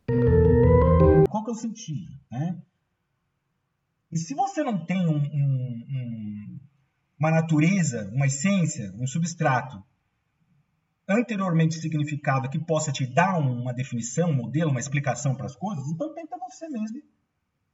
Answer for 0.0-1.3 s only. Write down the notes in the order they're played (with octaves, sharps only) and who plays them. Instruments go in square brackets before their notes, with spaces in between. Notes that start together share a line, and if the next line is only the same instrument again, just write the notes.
[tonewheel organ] B2 A#4
A#4
E2 A4
B2 A#4
E2 B4
E2 C5
D#3 G4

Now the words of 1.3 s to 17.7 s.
Qual que é o sentido, né? E se você não tem um, um, um, uma natureza, uma essência, um substrato anteriormente significado que possa te dar uma definição, um modelo, uma explicação para as coisas, então tenta você mesmo